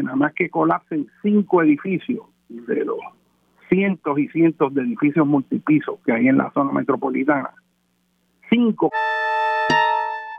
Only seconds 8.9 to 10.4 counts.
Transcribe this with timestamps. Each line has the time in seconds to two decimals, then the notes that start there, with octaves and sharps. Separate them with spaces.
8.92 A4 D#5 A5
9.70 A#5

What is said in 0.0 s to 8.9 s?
nada más que colapsen cinco edificios de los cientos y cientos de edificios multipisos que hay en la zona metropolitana, cinco